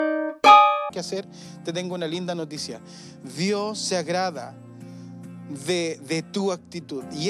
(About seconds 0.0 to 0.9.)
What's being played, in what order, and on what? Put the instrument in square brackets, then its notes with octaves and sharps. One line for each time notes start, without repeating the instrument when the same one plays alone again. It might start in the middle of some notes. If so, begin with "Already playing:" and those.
Already playing: [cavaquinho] D#4 D5
D5 G#5 D#6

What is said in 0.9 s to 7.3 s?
que hacer, te tengo una linda noticia. Dios se agrada de, de tu actitud. Y